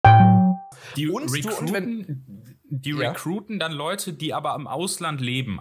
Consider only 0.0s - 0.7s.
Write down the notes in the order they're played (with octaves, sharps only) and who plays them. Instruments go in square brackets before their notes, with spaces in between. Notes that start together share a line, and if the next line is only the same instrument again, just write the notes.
[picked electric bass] A2 [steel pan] G5
[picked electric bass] F#3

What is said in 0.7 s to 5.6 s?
mal, die und du, und wenn, recruiten, die Ja. recruiten dann Leute, die aber im Ausland leben.